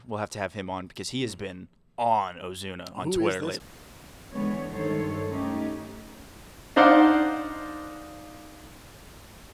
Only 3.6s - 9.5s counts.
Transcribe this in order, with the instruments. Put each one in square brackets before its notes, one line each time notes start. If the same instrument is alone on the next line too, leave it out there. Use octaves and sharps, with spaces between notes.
[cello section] D3 E3 G#3 B3 C#5
G2 D#3 G#3 A4 C5 C#5
A3 C#4 D#4 G4
[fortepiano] D4 D#4 C5 D5 F5 F#5